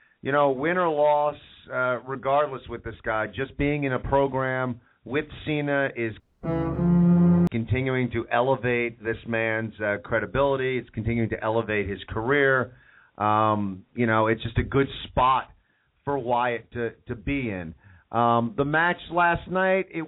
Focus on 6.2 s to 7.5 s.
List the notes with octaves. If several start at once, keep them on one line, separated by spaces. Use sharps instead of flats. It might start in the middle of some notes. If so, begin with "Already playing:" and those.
D2 C#3 E3
F3
F#2 C#3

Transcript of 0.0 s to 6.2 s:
you know, win or loss, uh, regardless with this guy, just being in a program– with Cena is